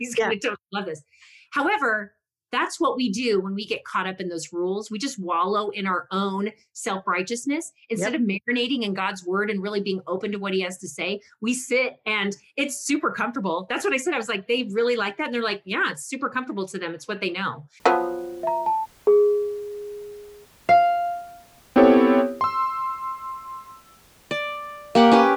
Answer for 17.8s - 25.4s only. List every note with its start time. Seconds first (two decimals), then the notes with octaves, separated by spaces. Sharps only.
17.86 F3 F#3 B3
18.43 E5 A#5
18.66 A5
19.07 G#4
20.69 F5
21.76 B3 C4 E4 G4 A4 C#5
22.41 C6 E6
24.31 D5
24.95 A#3 G4 F#5
25.12 C#4 G4 B4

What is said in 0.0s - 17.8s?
He's going to totally love this. However, that's what we do when we get caught up in those rules. We just wallow in our own self righteousness instead of marinating in God's word and really being open to what He has to say. We sit and it's super comfortable. That's what I said. I was like, they really like that. And they're like, yeah, it's super comfortable to them. It's what they know.